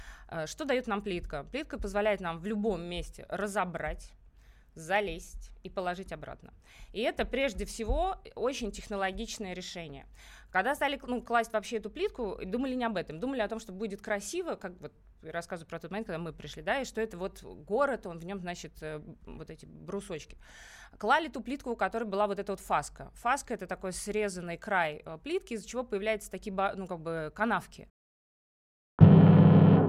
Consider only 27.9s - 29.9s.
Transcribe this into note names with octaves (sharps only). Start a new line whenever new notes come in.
G#2 D3 E3 G3